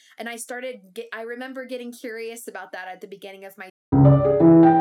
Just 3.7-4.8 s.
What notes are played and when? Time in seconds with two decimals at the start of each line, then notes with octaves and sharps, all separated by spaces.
3.92 C#2
4.05 D5
4.25 G#4
4.40 E3
4.63 G5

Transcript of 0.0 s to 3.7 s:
And I started get I remember getting curious about that at the beginning of my